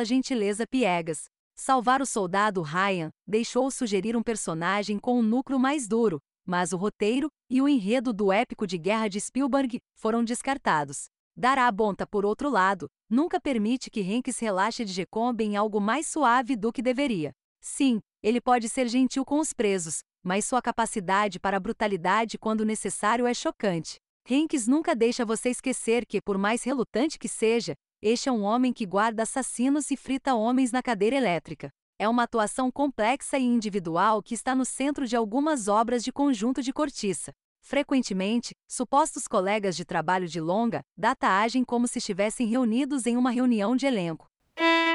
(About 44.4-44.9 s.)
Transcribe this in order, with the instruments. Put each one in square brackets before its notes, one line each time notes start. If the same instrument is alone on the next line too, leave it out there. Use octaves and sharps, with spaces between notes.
[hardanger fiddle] E4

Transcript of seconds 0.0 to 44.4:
gentileza piegas. Salvar o soldado Ryan deixou sugerir um personagem com um núcleo mais duro, mas o roteiro e o enredo do épico de guerra de Spielberg foram descartados. Dará a Bonta, por outro lado, nunca permite que Hanks relaxe de Jecombe em algo mais suave do que deveria. Sim, ele pode ser gentil com os presos, mas sua capacidade para brutalidade quando necessário é chocante. Hanks nunca deixa você esquecer que, por mais relutante que seja, este é um homem que guarda assassinos e frita homens na cadeira elétrica. É uma atuação complexa e individual que está no centro de algumas obras de conjunto de cortiça. Frequentemente, supostos colegas de trabalho de longa data agem como se estivessem reunidos em uma reunião de elenco.